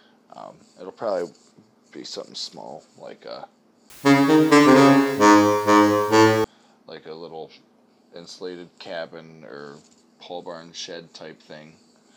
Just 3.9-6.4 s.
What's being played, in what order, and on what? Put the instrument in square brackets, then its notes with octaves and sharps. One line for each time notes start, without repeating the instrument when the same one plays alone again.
[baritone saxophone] C#3
D#3
D3
C3
C#3
G#2
G#2
A2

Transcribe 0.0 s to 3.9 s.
Um, it'll probably be something small, like a